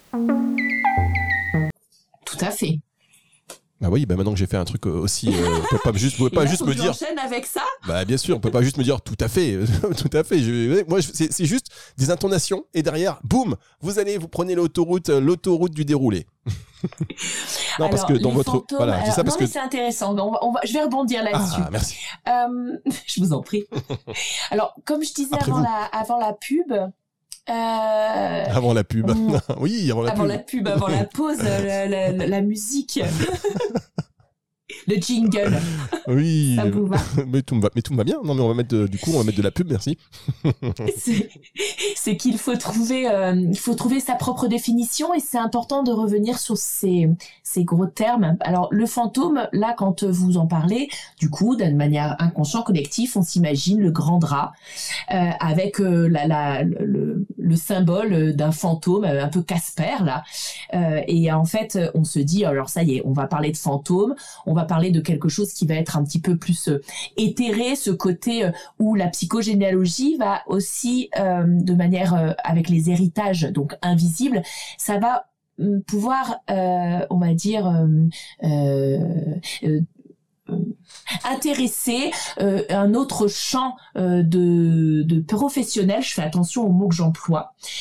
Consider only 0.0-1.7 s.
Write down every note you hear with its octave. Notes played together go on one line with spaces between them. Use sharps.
A#3
C#4
B6
C7
G5
F2
B6
A#6
D#3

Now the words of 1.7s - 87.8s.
Tout à fait. Bah oui, bah maintenant que j'ai fait un truc aussi, on peut pas juste, on peut pas juste me dire. avec ça. Bah bien sûr, on peut pas juste me dire tout à fait, tout à fait. Je, moi, c'est juste des intonations et derrière, boum, vous allez, vous prenez l'autoroute, l'autoroute du déroulé. non, parce que dans votre voilà, ça parce que c'est intéressant. On va, je vais rebondir là-dessus. Ah, merci. Euh, je vous en prie. Alors, comme je disais avant la avant la pub. Euh, avant la pub. oui, avant la avant pub. la pub, avant la pause, la, la, la musique. le jingle. Oui. Ça vous va. Mais tout me va, mais tout me va bien. Non, mais on va mettre du coup, on va mettre de la pub, merci. c'est qu'il faut trouver, euh, il faut trouver sa propre définition et c'est important de revenir sur ces, ces gros termes. Alors, le fantôme, là, quand vous en parlez, du coup, d'une manière inconsciente, collective, on s'imagine le grand drap euh, avec euh, la, la, le, le symbole d'un fantôme, un peu Casper là. et en fait, on se dit, alors ça y est, on va parler de fantôme, on va parler de quelque chose qui va être un petit peu plus euh, éthéré, ce côté euh, où la psychogénéalogie va aussi, euh, de manière avec les héritages donc invisibles, ça va hum, pouvoir, on va dire, intéresser euh, un autre champ euh, de, de professionnels, je fais attention aux mots que j'emploie,